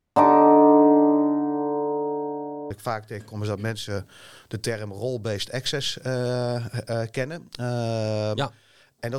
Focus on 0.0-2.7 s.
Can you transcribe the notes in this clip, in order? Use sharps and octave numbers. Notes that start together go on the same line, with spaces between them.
D3 D#4 A5 D6